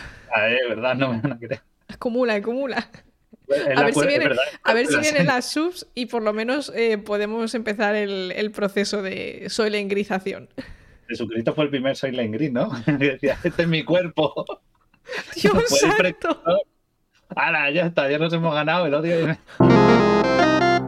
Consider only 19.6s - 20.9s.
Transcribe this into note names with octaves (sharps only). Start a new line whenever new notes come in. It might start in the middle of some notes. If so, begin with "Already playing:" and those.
Already playing: C2 C3 F3
A#3
G#3
A#3
G#3
C4
F4
D#4
F4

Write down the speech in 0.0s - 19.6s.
A ver, ¿verdad? No me van a creer. Acumula, acumula. A ver, si vienen, a ver, si vienen, las subs y por lo menos eh, podemos empezar el, el proceso de soylengrización. Jesucristo fue el primer Soylent Green, ¿no? Decía, este es mi cuerpo. Dios santo. Ahora, ya está, ya nos hemos ganado el odio de,